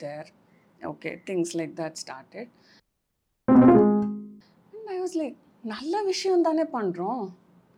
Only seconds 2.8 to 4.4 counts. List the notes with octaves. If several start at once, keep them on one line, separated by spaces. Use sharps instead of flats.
C4
B2
C4
F4
G#3